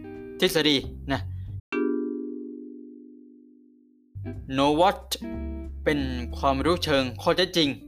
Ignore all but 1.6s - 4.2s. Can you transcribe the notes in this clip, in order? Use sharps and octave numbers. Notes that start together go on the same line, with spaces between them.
B3 D4 F4 G4 G#4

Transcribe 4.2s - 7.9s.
know what เป็นความรู้เชิงข้อเท็จจริง